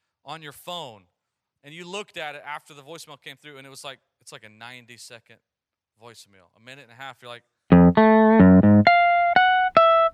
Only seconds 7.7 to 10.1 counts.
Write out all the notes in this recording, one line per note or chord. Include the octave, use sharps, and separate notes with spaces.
F2
A3
F#2
G#2
F5
F#5
E5